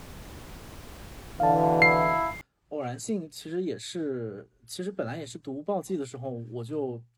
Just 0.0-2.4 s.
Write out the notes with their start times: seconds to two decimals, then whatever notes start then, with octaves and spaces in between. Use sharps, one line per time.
1.40 B2 D3 E3 F5 A5
1.82 E4 C7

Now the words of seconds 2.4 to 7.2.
偶然性，其实也是，其实本来也是读报记的时候，我就